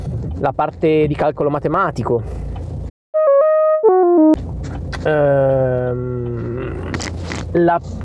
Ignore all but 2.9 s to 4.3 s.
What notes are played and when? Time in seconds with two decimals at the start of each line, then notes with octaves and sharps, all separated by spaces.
3.14 D#5
3.27 C#5
3.41 D#5
3.83 A4
3.89 F#4
4.03 F4
4.18 D#4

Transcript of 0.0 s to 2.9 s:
La parte di calcolo matematico,